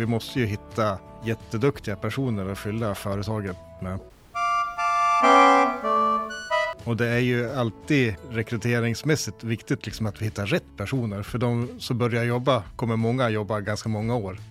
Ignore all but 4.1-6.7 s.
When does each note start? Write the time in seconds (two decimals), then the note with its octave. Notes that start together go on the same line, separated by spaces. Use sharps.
4.35 F5 D6
4.78 F5 A5 D6
5.23 B3 C#4 E5 G5 C6 D6
5.83 A3 D5
6.30 F#6
6.51 D#5 E5 B5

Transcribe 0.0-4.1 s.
Vi måste ju hitta jätteduktiga personer att fylla företaget med.